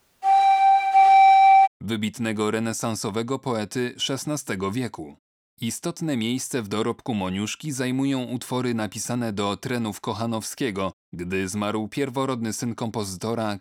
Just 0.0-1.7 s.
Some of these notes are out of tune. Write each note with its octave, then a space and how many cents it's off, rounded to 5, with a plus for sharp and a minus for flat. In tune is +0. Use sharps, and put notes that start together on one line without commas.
G5 -5
G5 -15